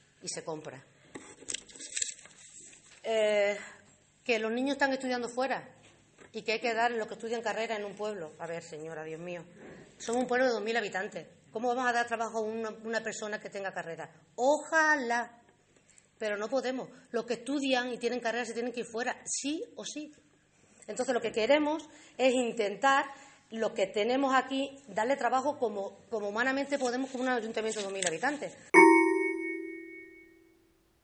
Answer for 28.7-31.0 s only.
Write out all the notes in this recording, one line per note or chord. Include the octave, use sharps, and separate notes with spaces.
E4 F#4 G4 A#6 C#7